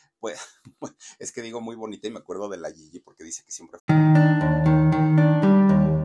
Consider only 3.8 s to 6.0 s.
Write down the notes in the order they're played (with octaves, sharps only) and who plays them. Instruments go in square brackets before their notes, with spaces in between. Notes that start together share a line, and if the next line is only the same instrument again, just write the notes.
[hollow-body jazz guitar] D#3
D4
D#2
D#3
D#3
D4
G3
D#2